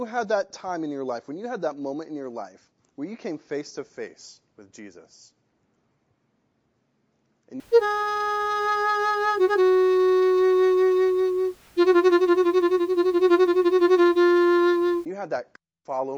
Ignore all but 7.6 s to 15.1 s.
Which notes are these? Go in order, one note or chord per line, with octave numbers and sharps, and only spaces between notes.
A#4
G#4
F#4
G#4
F#4
F4
F#4
F4
F#4
F4
F#4
F4
F#4
F4
F#4
F4
F#4
F4
F#4
F4
F#4
F4
F#4
F4
F#4
F4
F#4
F4
F#4
F4
F#4
F4
F4